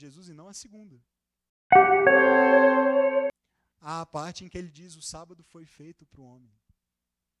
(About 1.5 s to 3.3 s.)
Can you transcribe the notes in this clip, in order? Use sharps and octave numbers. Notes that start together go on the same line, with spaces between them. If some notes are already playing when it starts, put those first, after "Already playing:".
G4 F#5
C4 A4 C5 C#5